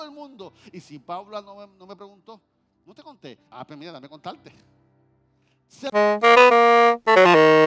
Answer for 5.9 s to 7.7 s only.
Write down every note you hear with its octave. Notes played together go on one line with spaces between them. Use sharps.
G#3
A#3
B3
A#3
A3
F#3
F3
D#3